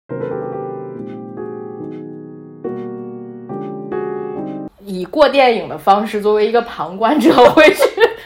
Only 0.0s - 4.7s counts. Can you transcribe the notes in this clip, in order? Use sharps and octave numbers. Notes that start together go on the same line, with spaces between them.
C3 D#3 F#3 A#3 C#4 A#4 C5
A4 B4
G4 A4
G4
G4
A#2 F3 G#3 C4 D#4
F#4 G#4
D#3 F#3 B3 D#4
B2 G3 A#3 F#4
D3 F3 G#3 C#4 G4
F#4 G#4
D3 G3 C4 D#4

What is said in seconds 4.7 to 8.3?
以过电影的方式作为一个旁观者回去，